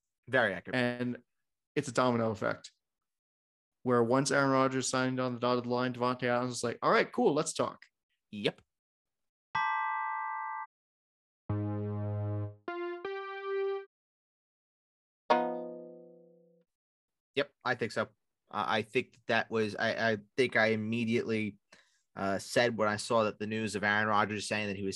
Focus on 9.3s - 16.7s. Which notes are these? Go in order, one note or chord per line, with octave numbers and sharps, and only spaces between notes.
A5 A#5 C6 D6 G6 B6
G#2
F4
G4
F3 B3 D#4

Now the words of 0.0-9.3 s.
Very accurate. And it's a domino effect where once Aaron Rodgers signed on the dotted line, Davante Adams was like, all right, cool, let's talk. Yep.